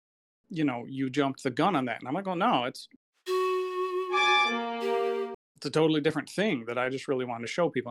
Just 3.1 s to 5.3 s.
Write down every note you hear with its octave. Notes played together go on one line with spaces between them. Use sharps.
F#4
G#5 D6 A6
A#3
G4